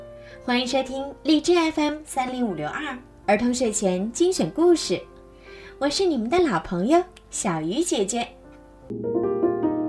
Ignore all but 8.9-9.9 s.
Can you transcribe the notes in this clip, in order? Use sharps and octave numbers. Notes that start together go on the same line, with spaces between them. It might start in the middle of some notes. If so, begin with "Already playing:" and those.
Already playing: C2 A#2 G#3
A#4
F4
G4
F4
D#4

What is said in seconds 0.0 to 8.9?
欢迎收听荔枝 FM 三零五六二儿童睡前精选故事，我是你们的老朋友小鱼姐姐。